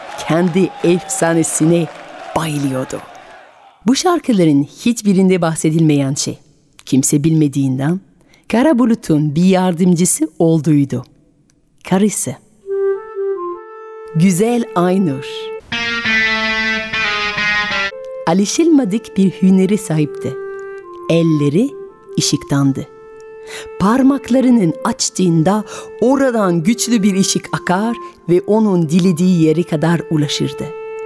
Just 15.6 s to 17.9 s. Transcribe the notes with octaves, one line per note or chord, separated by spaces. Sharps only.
A#3
A3
A3
G#3
G#3
G3